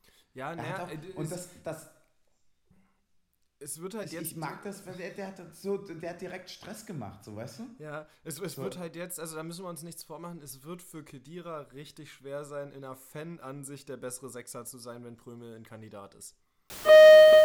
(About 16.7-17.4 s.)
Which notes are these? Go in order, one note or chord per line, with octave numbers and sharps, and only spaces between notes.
D#5